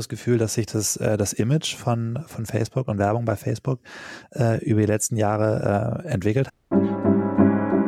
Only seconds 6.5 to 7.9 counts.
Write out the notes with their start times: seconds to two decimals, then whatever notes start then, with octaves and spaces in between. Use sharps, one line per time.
6.71 G#2 G3 C#4 E4
7.04 G#2 G3 C#4 E4
7.38 G#2 G3 C#4 E4
7.72 G3 C#4 E4